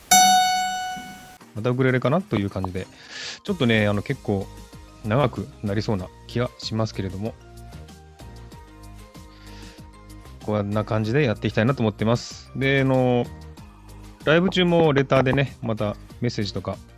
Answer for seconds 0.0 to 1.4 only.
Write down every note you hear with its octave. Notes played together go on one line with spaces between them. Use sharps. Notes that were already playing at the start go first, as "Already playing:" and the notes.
F#5